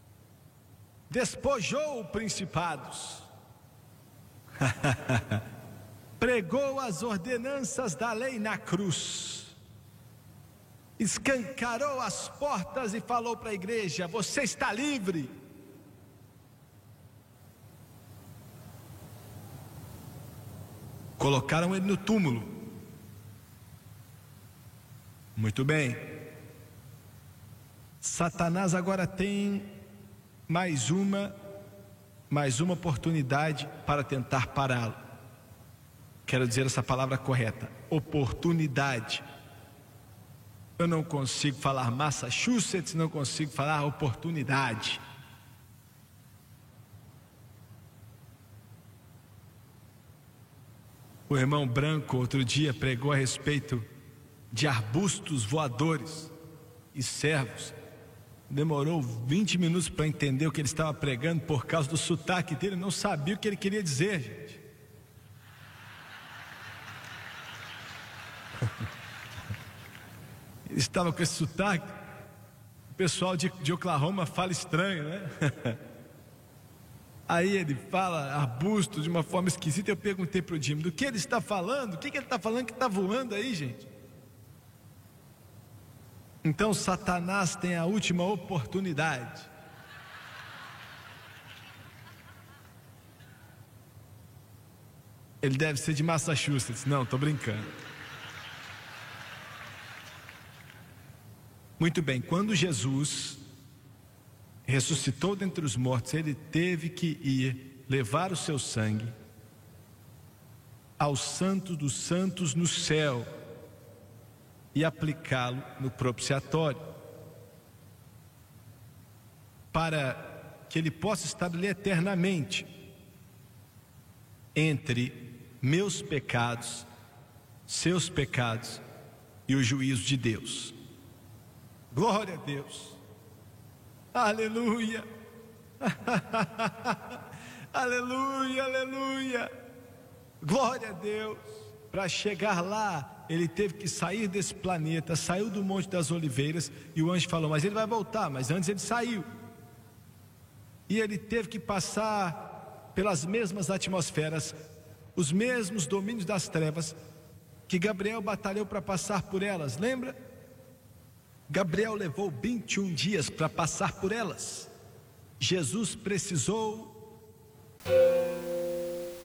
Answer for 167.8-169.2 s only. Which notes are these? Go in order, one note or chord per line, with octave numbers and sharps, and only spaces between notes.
F3 B3 F#4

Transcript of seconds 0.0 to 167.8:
despojou principados, pregou as ordenanças da lei na cruz, escancarou as portas e falou para a igreja: Você está livre. Colocaram ele no túmulo. Muito bem. Satanás agora tem mais uma mais uma oportunidade para tentar pará-lo. Quero dizer essa palavra correta: oportunidade. Eu não consigo falar Massachusetts, não consigo falar oportunidade. O irmão Branco outro dia pregou a respeito de arbustos voadores e servos. Demorou 20 minutos para entender o que ele estava pregando por causa do sotaque dele, não sabia o que ele queria dizer, gente. Ele estava com esse sotaque. O pessoal de, de Oklahoma fala estranho, né? Aí ele fala arbusto de uma forma esquisita. Eu perguntei para o Jimmy do que ele está falando, o que, que ele está falando que está voando aí, gente. Então Satanás tem a última oportunidade. Ele deve ser de Massachusetts. Não, estou brincando. Muito bem, quando Jesus ressuscitou dentre os mortos, ele teve que ir levar o seu sangue ao Santo dos Santos no céu e aplicá-lo no propiciatório, para que ele possa estabelecer eternamente entre meus pecados, seus pecados e o juízo de Deus. Glória a Deus. Aleluia. aleluia, aleluia. Glória a Deus. Para chegar lá, ele teve que sair desse planeta, saiu do Monte das Oliveiras, e o anjo falou: Mas ele vai voltar, mas antes ele saiu. E ele teve que passar pelas mesmas atmosferas, os mesmos domínios das trevas, que Gabriel batalhou para passar por elas, lembra? Gabriel levou 21 dias para passar por elas. Jesus precisou